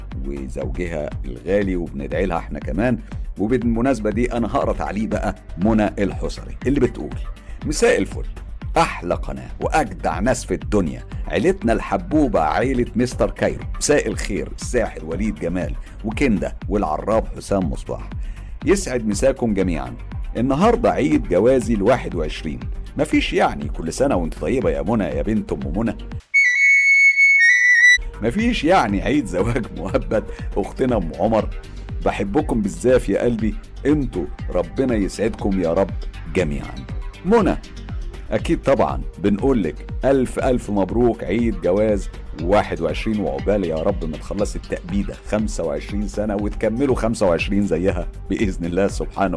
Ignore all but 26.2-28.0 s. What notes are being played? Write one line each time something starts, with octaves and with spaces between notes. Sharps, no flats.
C#7
B6
C#7
C#7
A#6
B6
A#6
B6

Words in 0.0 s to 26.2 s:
وزوجها الغالي وبندعي لها إحنا كمان. وبالمناسبة دي أنا هقرأ تعليق بقى منى الحصري اللي بتقول مساء الفل أحلى قناة وأجدع ناس في الدنيا عيلتنا الحبوبة عيلة مستر كايرو مساء الخير الساحر وليد جمال وكندا والعراب حسام مصباح. يسعد مساكم جميعا. النهاردة عيد جوازي الواحد وعشرين. مفيش يعني كل سنة وانت طيبة يا منى يا بنت أم منى.